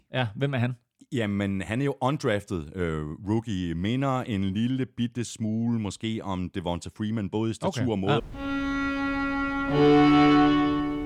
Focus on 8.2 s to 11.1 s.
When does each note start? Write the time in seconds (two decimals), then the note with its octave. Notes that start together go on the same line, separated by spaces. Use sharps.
8.35 C#4
9.69 D3 F#4 A4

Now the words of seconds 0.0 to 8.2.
Ja, hvem er han? Jamen, han er jo undrafted øh, rookie. Minder en lille bitte smule måske om Devonta Freeman, både i statur okay. og måde ja.